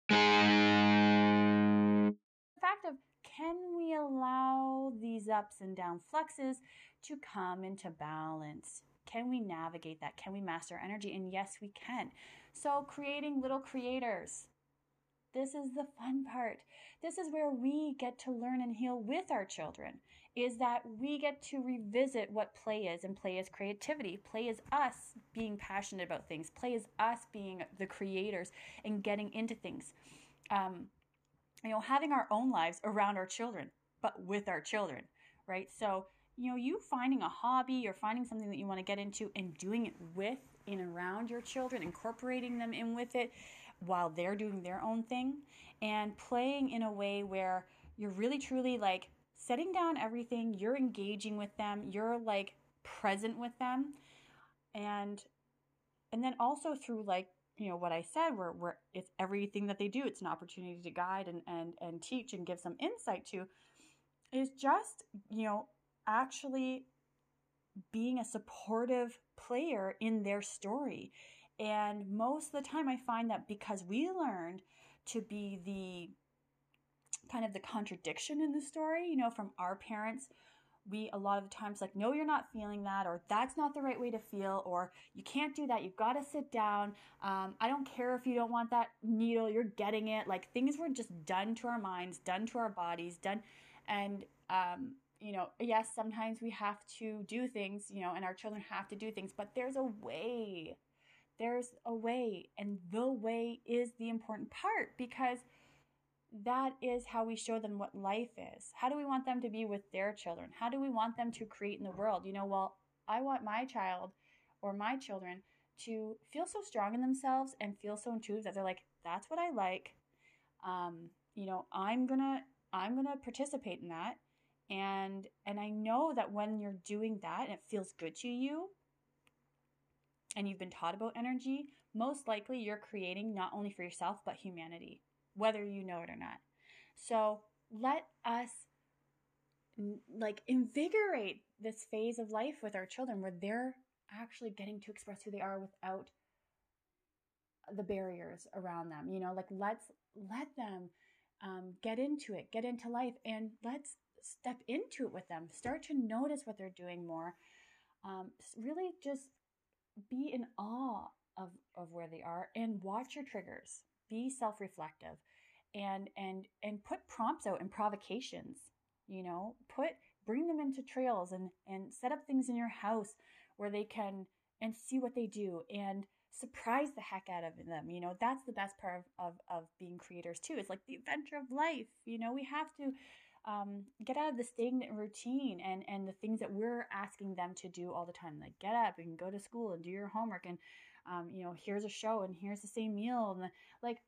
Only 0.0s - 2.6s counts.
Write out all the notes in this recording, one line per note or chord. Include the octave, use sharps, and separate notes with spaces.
G#3 D#4 G#4